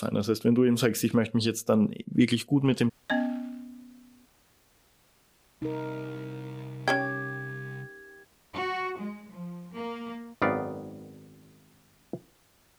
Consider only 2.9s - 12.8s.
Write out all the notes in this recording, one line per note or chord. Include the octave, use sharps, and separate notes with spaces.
B3 C#4 D#5
C2 D#4 A#4
C#4 G4 C#5 G5 G#6
F#4
G#3
F3
A#3
G#1 F#2 D#3 B3 D5 F5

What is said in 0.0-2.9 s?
ein. Das heißt, wenn du eben sagst, ich möchte mich jetzt dann wirklich gut mit dem